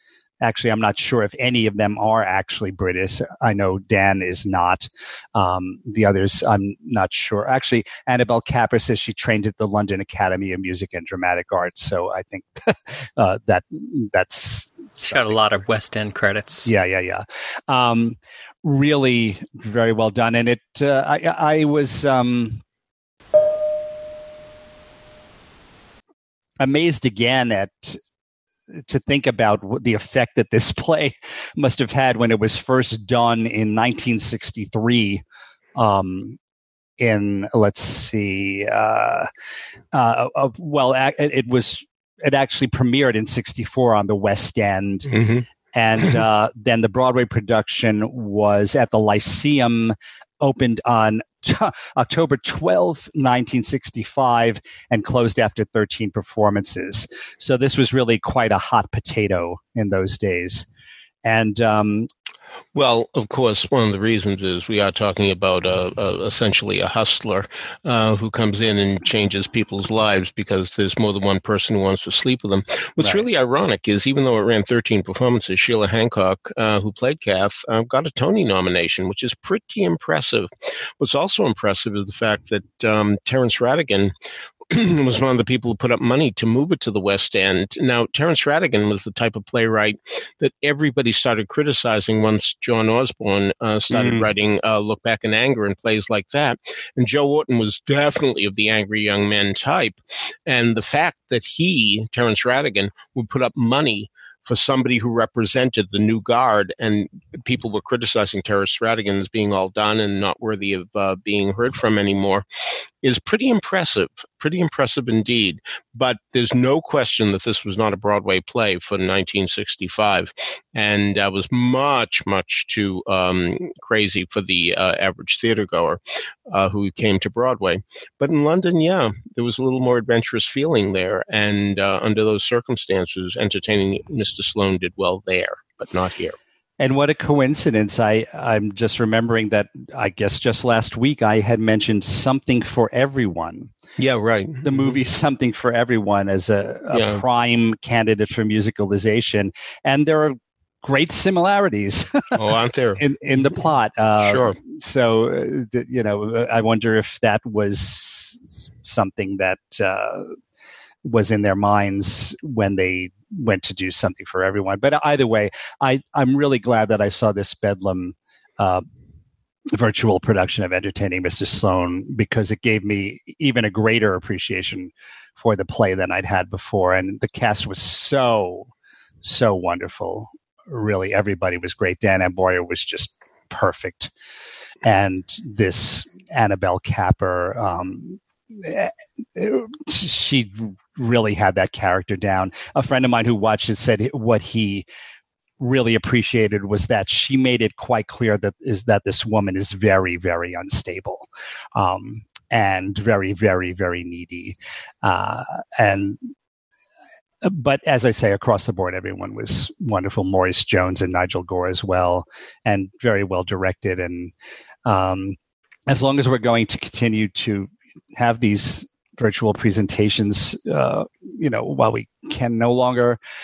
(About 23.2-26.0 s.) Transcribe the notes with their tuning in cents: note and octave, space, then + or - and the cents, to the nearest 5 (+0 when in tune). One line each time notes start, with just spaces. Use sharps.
D#5 -35